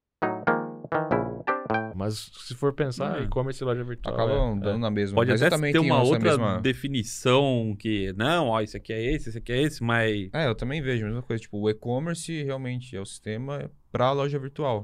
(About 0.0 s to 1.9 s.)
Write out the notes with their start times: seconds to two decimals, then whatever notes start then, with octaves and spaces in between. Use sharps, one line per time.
0.22 A2 F#3 D#4
0.47 D#3 F3 G#3 A#3
0.92 D#3 E3
1.11 A#1 C#3 E4
1.47 C4 D4 G4 A5
1.70 A2 G5